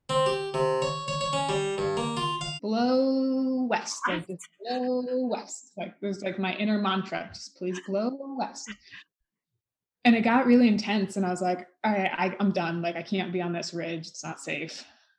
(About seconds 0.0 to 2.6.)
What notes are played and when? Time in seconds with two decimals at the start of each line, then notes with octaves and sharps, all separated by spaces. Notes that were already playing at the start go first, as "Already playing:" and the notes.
0.09 C4
0.26 G4
0.54 C3
0.82 C#5
1.08 C#5
1.21 C#5
1.33 C#4
1.49 G3
1.78 G2
1.97 A#3
2.17 F4
2.41 F5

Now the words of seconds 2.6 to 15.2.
blow west? Like, just blow west. Like, it was like my inner mantra, just please blow west. And it got really intense. And I was like, all right, I, I'm done. Like, I can't be on this ridge. It's not safe.